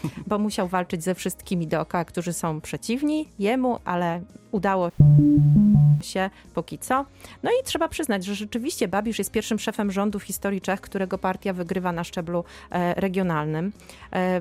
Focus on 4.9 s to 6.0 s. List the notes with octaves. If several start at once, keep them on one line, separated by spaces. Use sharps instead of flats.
D3
D4
D3
G#3
D3